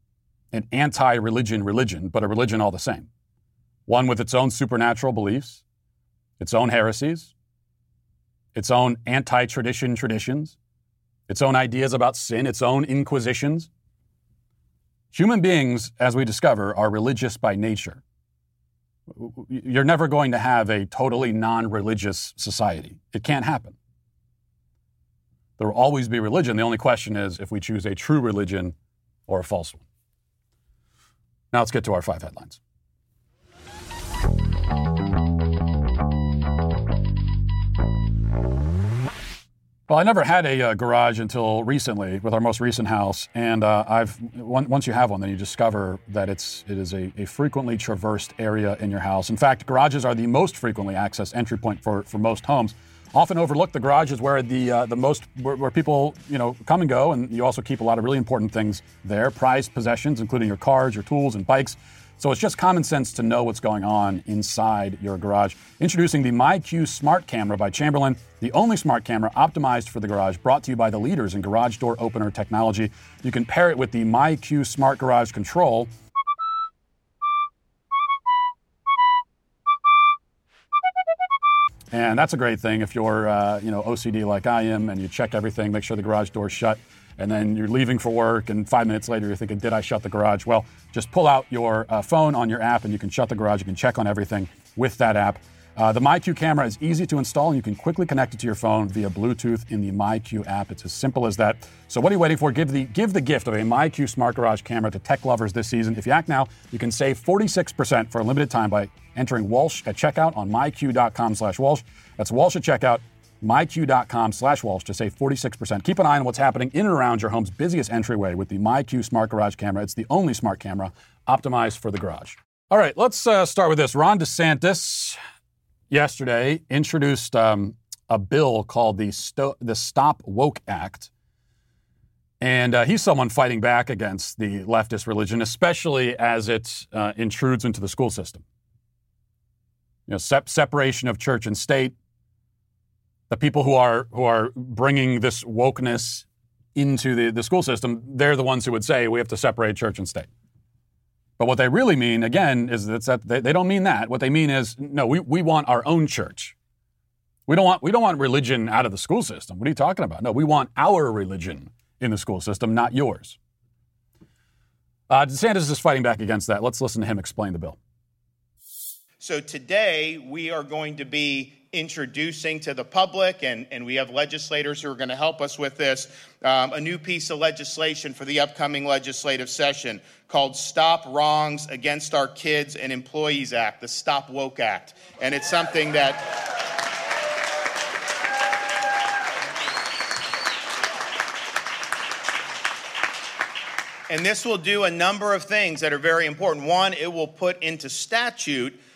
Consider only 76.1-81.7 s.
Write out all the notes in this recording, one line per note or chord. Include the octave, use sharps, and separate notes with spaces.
C#6
D6
E6
D6
C#6
D6
C#6
B5
C#6
B5
D6
D6
D6
F#5
F#5
E5
F#5
C#6
D6